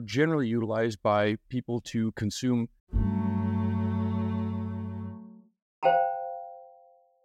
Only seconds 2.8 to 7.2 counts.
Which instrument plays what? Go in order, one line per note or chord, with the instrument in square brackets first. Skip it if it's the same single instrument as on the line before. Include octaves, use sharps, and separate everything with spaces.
[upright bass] G2 C#4 [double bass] F#3 A3
[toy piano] C5 F5 G5 A5 A#5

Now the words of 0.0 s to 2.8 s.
generally utilized by people to consume